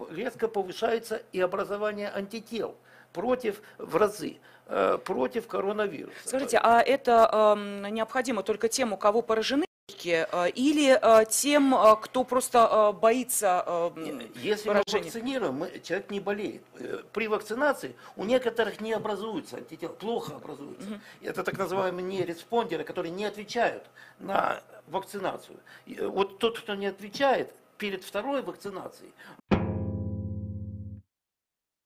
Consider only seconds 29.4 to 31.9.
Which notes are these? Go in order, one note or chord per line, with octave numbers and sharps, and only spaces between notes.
F2 G#2 C3 E3